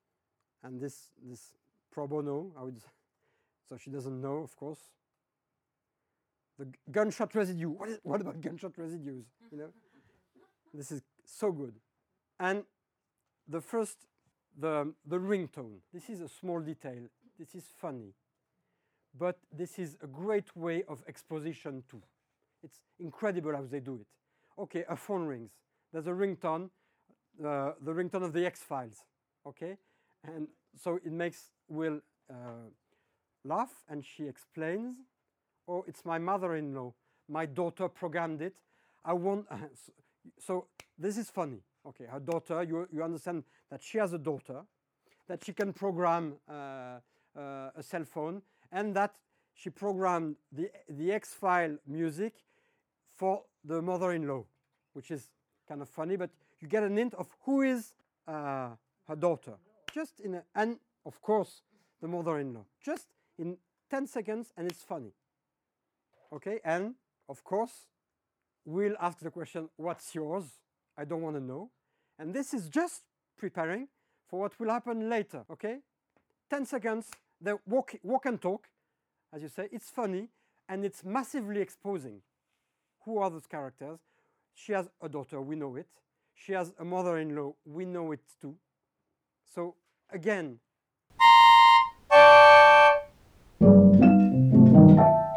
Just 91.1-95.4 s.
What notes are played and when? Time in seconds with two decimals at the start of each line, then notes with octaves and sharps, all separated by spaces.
91.21 A#5 C6
92.11 D5 G5 A5 C#6
93.61 F#1 G2 G#4 D5
93.99 G3 B3 D#4 F5 E7
94.31 C3
94.51 G#2 C3 F#3 A3
94.70 F#1 G2 B2 D#3
94.97 E5 G5 A5